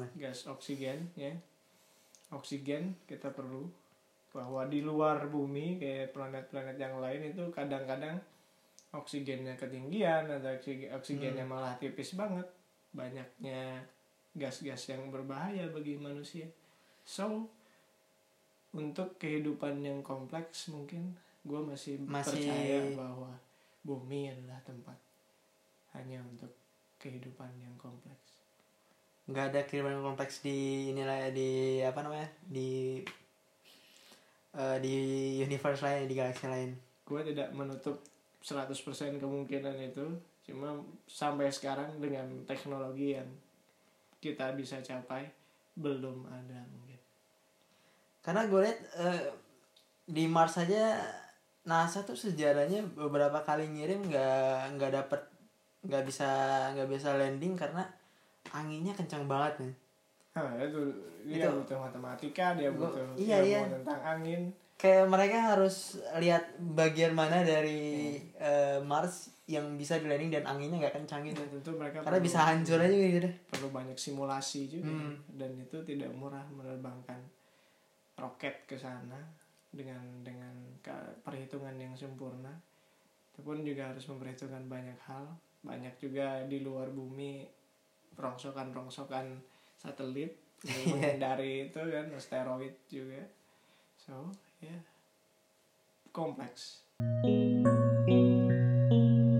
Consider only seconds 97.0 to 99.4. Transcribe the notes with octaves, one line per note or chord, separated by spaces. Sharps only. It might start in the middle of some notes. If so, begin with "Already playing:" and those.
Already playing: A#2 D#5
G#3 B3
A#2 C#5
F#3 B3
B2
A#3